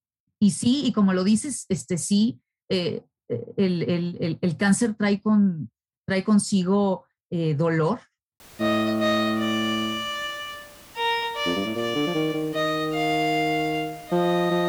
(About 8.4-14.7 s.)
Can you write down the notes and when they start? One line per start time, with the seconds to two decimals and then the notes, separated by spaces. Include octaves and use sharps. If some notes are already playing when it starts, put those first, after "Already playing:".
8.60 A2 D#5
9.00 D#5
9.39 D5
10.96 A#4
11.36 D5
11.46 F2
11.56 G2
11.65 A2
11.75 A#2 D5
11.95 D3
12.07 F3
12.15 D#3
12.34 D#3
12.54 D#3 D#5
12.93 F5
14.12 F3 D#5
14.51 F3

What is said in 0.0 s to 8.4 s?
Y sí, y como lo dices, este sí, eh, el, el, el, cáncer trae, con, trae consigo eh, dolor,